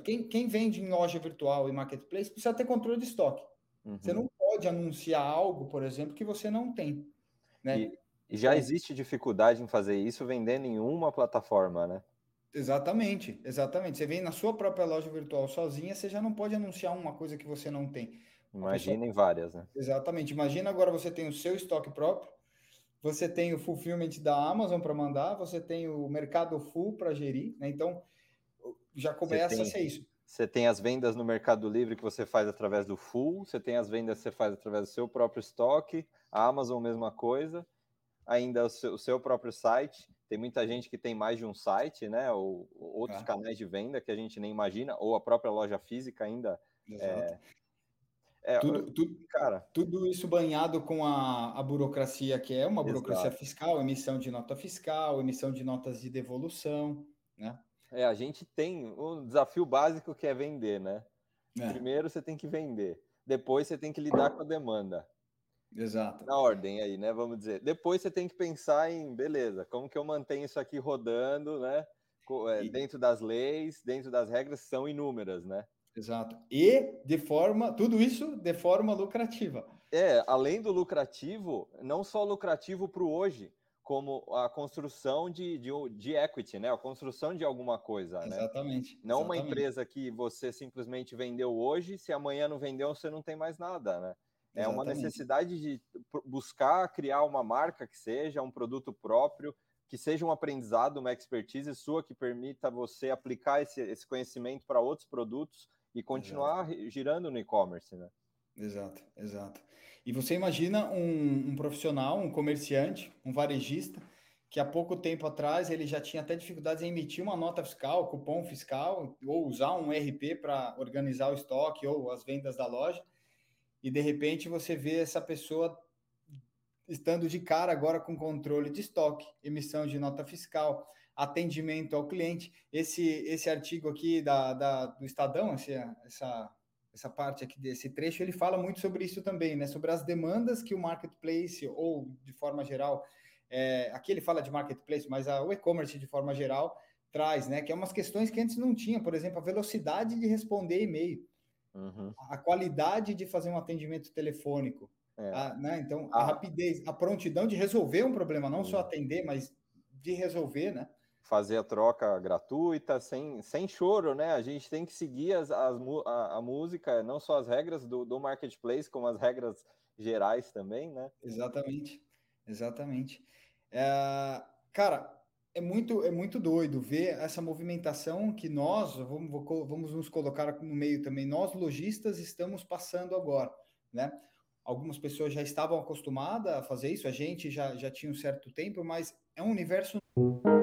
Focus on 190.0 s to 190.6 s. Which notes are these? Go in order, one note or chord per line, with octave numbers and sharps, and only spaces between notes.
B2
G#3 D#4 A#4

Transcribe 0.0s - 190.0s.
quem, quem vende em loja virtual e marketplace precisa ter controle de estoque. Uhum. Você não pode anunciar algo, por exemplo, que você não tem. Né? E, e já existe dificuldade em fazer isso vendendo em uma plataforma, né? Exatamente, exatamente. Você vem na sua própria loja virtual sozinha, você já não pode anunciar uma coisa que você não tem. Imagina em várias, né? Exatamente. Imagina agora você tem o seu estoque próprio, você tem o fulfillment da Amazon para mandar, você tem o mercado full para gerir, né? Então, já começa tem, a ser isso. Você tem as vendas no Mercado Livre que você faz através do full, você tem as vendas que você faz através do seu próprio estoque, a Amazon, mesma coisa, ainda o seu, o seu próprio site. Tem muita gente que tem mais de um site, né? Ou, ou outros ah. canais de venda que a gente nem imagina, ou a própria loja física ainda. É, é, tudo, tudo, cara, tudo isso banhado com a, a burocracia que é uma burocracia exato. fiscal, emissão de nota fiscal, emissão de notas de devolução, né? É, a gente tem um desafio básico que é vender, né? É. Primeiro você tem que vender, depois você tem que lidar com a demanda. Exato. Na ordem aí, né? Vamos dizer. Depois você tem que pensar em, beleza, como que eu mantenho isso aqui rodando, né? É, dentro das leis, dentro das regras, são inúmeras, né? Exato. E de forma, tudo isso de forma lucrativa. É, além do lucrativo, não só lucrativo para o hoje, como a construção de, de, de, equity, né? A construção de alguma coisa, né? Exatamente. Não exatamente. uma empresa que você simplesmente vendeu hoje, se amanhã não vendeu, você não tem mais nada, né? É uma necessidade de buscar criar uma marca que seja um produto próprio, que seja um aprendizado, uma expertise sua que permita você aplicar esse, esse conhecimento para outros produtos e continuar exato. girando no e-commerce, né? Exato, exato. E você imagina um, um profissional, um comerciante, um varejista, que há pouco tempo atrás ele já tinha até dificuldades em emitir uma nota fiscal, cupom fiscal, ou usar um RP para organizar o estoque ou as vendas da loja e de repente você vê essa pessoa estando de cara agora com controle de estoque, emissão de nota fiscal, atendimento ao cliente. Esse, esse artigo aqui da, da do Estadão, esse, essa, essa parte aqui desse trecho, ele fala muito sobre isso também, né? Sobre as demandas que o marketplace, ou de forma geral, é, aqui ele fala de marketplace, mas a, o e-commerce de forma geral traz, né? Que é umas questões que antes não tinha, por exemplo, a velocidade de responder e-mail uhum. a qualidade de fazer um atendimento telefônico. É. A, né? Então, a rapidez, a prontidão de resolver um problema, não só atender, mas de resolver, né? Fazer a troca gratuita, sem, sem choro, né? A gente tem que seguir as, as a, a, música, não só as regras do, do marketplace, como as regras gerais também, né? Exatamente, exatamente. É, cara, é muito, é muito doido ver essa movimentação que nós, vamos, vamos nos colocar no meio também, nós lojistas estamos passando agora, né? Algumas pessoas já estavam acostumadas a fazer isso, a gente já, já tinha um certo tempo, mas é um universo